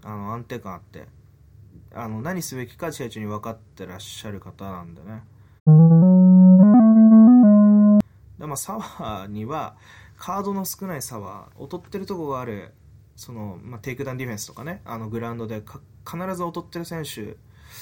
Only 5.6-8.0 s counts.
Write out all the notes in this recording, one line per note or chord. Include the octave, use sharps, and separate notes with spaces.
D#3
E3
E3
F#3
F#3
G#3
B3
A3
A3
A3
B3
G#3